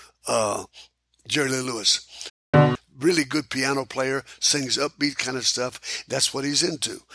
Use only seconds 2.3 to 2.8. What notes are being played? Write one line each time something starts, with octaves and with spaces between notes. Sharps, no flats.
B2 D3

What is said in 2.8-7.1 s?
Really good piano player, sings upbeat kind of stuff. That's what he's into.